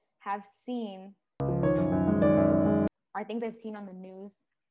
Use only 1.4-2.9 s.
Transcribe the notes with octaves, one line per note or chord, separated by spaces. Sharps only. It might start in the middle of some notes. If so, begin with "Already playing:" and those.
Already playing: C#2
F3
D#3 C#5
F#2
F#2
G#3
D#3 D5
F#2
F#2
G#3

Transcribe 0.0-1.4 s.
have seen